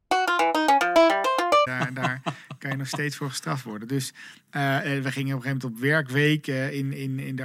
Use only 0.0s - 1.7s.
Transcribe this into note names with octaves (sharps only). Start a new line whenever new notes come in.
F#4
F4
E3
D#4
C#4
F3
E4
G3
C5
F4
D5